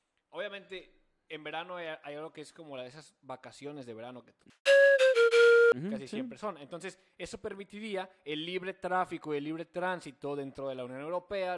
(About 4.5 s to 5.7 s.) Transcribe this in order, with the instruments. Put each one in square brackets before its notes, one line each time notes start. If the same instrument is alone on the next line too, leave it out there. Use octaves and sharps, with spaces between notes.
[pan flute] C#5
C5
A#4
A#4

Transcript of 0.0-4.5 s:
obviamente en verano hay, hay algo que es como la de esas vacaciones de verano que